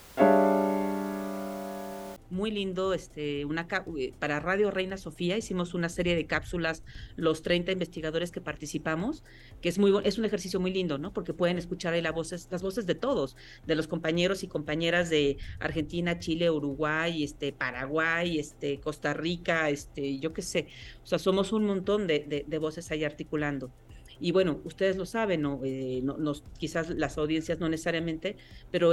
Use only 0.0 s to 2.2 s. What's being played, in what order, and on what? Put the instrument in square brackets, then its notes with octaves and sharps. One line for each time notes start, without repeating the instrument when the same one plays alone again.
[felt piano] G3 D4 G#4 C#5 E5 F5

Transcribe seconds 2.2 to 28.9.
muy lindo, este, una, eh, para Radio Reina Sofía hicimos una serie de cápsulas, los 30 investigadores que participamos, que es, muy, es un ejercicio muy lindo, ¿no? Porque pueden escuchar ahí las voces, las voces de todos, de los compañeros y compañeras de Argentina, Chile, Uruguay, este, Paraguay, este, Costa Rica, este, yo qué sé, o sea, somos un montón de, de, voces ahí articulando. Y bueno, ustedes lo saben, ¿no? Eh, no, quizás las audiencias no necesariamente, pero